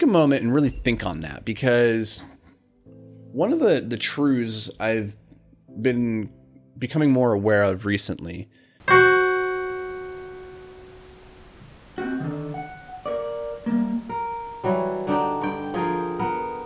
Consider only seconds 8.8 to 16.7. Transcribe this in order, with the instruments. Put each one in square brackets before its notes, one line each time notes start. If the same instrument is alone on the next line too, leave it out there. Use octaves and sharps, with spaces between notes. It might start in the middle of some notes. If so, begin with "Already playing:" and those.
[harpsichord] F#4 C5
[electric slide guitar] C4 F#4
D3 D#3
F#5
A#4 D5
G3 A#3
[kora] A#4
E3 F#3 G3
D3 D4 D#4 G4
G2 G5
F3 G#4 A#4 G5
B3 A#4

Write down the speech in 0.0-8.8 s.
a moment and really think on that because one of the, the truths I've been becoming more aware of recently